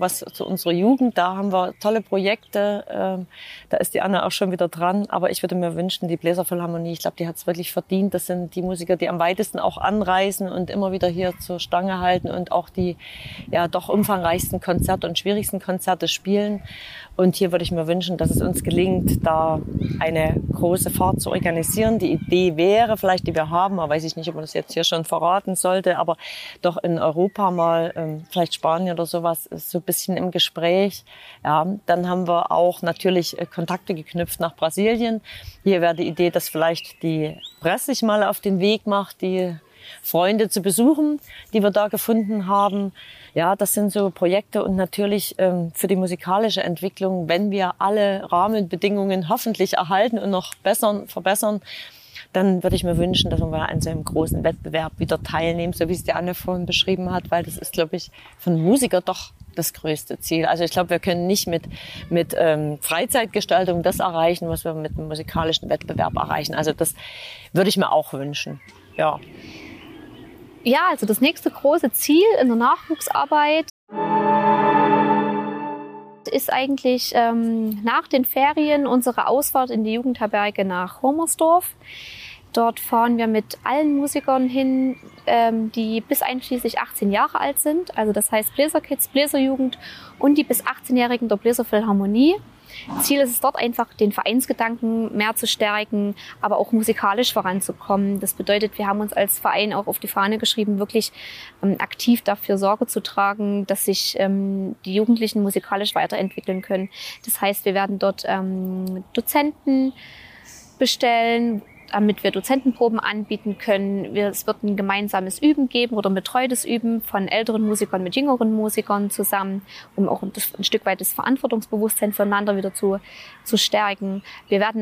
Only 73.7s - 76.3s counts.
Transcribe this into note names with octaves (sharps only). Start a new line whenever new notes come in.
D3 E3 G#3 D4 A5